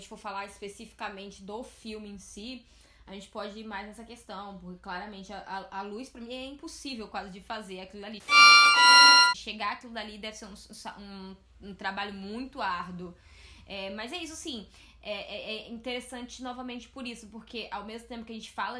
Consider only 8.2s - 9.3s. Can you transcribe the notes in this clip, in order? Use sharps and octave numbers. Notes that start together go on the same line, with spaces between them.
D6 F6
B5 F6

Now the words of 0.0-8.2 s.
gente for falar especificamente do filme em si, a gente pode ir mais nessa questão, porque claramente a, a, a luz, para mim, é impossível quase de fazer aquilo dali.